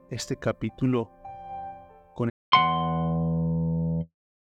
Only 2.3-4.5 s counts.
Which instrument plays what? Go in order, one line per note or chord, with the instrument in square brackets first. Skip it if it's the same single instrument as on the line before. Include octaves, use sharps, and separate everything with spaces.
[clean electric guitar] E2 F#3 F#5 C6